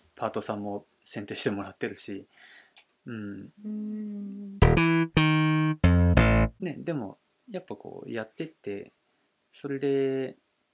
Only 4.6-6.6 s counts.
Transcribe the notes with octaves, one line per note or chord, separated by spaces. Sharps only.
D#1
E3
D#3
F2
A1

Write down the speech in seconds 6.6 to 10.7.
ね、でもやっぱこうやってってそれで